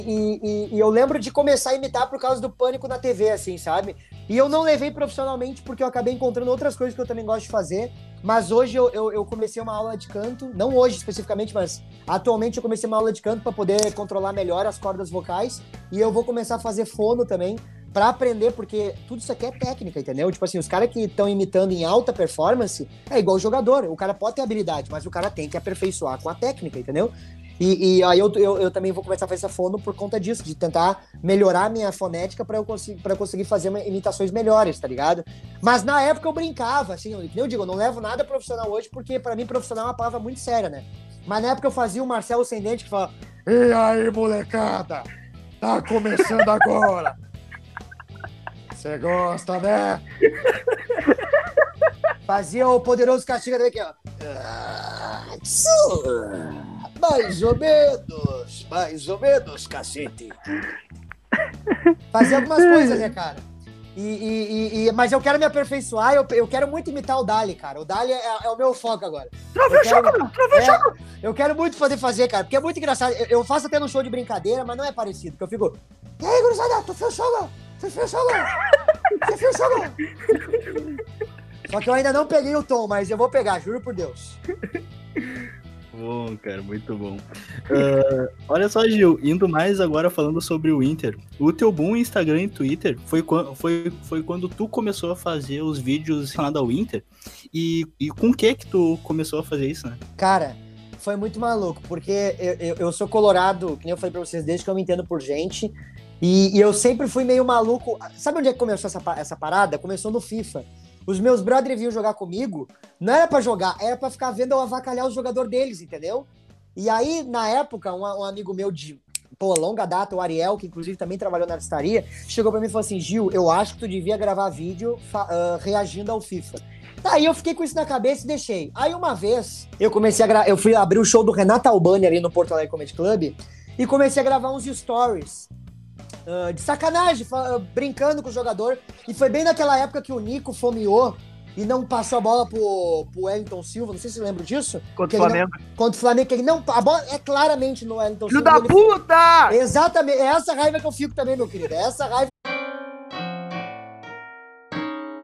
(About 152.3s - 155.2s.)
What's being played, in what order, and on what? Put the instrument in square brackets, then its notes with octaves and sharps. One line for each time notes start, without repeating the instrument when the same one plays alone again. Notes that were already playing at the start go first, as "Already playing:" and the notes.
[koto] C4 C#4 B4 D5 G5
F3 F#4 E5
A2 F#4 D5
A#4
C#4 D#4 E4 G#4 C#5